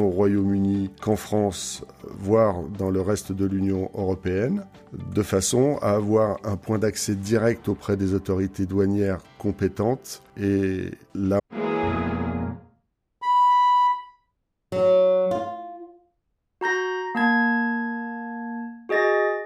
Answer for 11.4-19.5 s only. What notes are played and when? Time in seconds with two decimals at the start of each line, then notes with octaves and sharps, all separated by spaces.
11.53 E3 F#3 G#3 A#3 G#4
11.83 F2 B2
13.22 B5
14.72 F#3
15.31 F4
16.61 F#4 A#5 G6 A#6
17.15 A#3 A5 G#6
18.89 F#4 G#4 D#5 A6 A#6